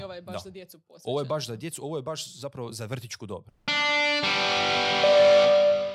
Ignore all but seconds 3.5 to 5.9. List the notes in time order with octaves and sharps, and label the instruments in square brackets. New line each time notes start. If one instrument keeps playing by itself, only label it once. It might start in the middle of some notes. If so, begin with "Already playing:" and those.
[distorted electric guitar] D4
G3 B3
[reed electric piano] D5